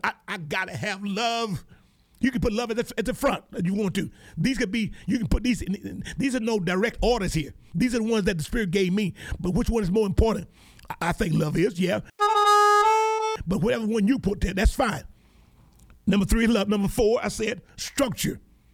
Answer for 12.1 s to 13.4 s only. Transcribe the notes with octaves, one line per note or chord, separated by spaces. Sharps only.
G#4
A4
G#4
G#4
A4
A4